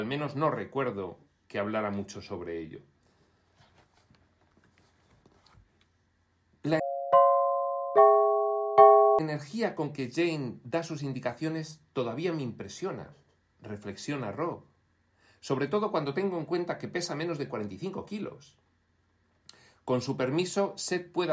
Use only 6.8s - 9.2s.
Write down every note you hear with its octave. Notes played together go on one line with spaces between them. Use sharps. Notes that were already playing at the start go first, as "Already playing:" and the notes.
Already playing: C#5 F5
C#5 F5 C6
G#4 E5 G5 C#6
G#4 E5 G5 C#6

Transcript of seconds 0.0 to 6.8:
al menos no recuerdo que hablara mucho sobre ello. La